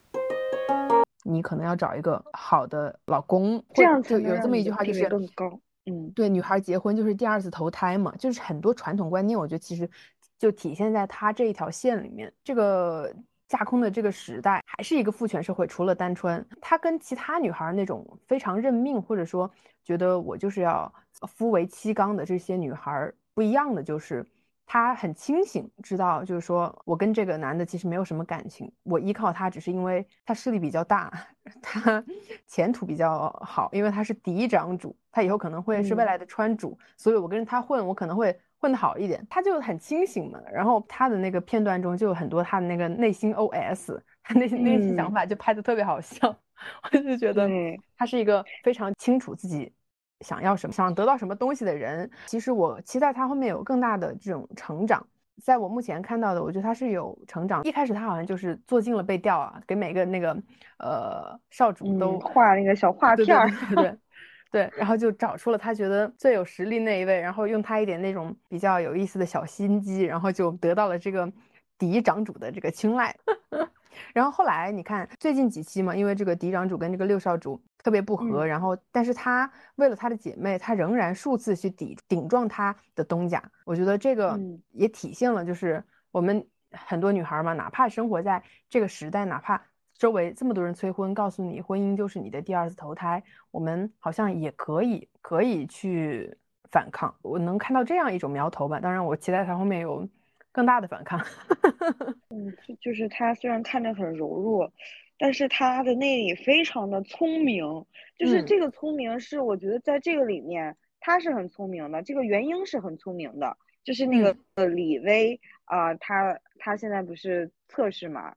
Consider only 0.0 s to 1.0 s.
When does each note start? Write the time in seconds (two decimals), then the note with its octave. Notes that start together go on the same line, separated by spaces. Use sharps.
0.14 C5
0.30 D#5
0.52 C#5
0.69 C#4
0.90 A#3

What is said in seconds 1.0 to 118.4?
你可能要找一个好的老公，这样子有这么一句话就是更高。嗯，对，女孩结婚就是第二次投胎嘛，就是很多传统观念，我觉得其实就体现在她这一条线里面。这个架空的这个时代还是一个父权社会，除了单纯，她跟其他女孩那种非常认命，或者说觉得我就是要夫为妻纲的这些女孩不一样的，就是她很清醒，知道就是说我跟这个男的其实没有什么感情，我依靠他只是因为他势力比较大，他前途比较好，因为他是嫡长主，他以后可能会是未来的川主，所以我跟着他混，我可能会。混得好一点，他就很清醒嘛。然后他的那个片段中就有很多他的那个内心 OS，他内心内心想法就拍的特别好笑。我就觉得他是一个非常清楚自己想要什么、想得到什么东西的人。其实我期待他后面有更大的这种成长。在我目前看到的，我觉得他是有成长。一开始他好像就是做尽了被调啊，给每个那个呃少主都画那个小画片儿。对。对，然后就找出了他觉得最有实力那一位，然后用他一点那种比较有意思的小心机，然后就得到了这个嫡长主的这个青睐。然后后来你看最近几期嘛，因为这个嫡长主跟这个六少主特别不和，然后但是他为了他的姐妹，他仍然数次去抵顶撞他的东家。我觉得这个也体现了，就是我们很多女孩嘛，哪怕生活在这个时代，哪怕。周围这么多人催婚，告诉你婚姻就是你的第二次投胎，我们好像也可以可以去反抗。我能看到这样一种苗头吧？当然，我期待他后面有更大的反抗。嗯，就是他虽然看着很柔弱，但是他的内里非常的聪明。就是这个聪明是我觉得在这个里面他是很聪明的，这个元英是很聪明的。就是那个呃李薇啊，他他现在不是测试嘛？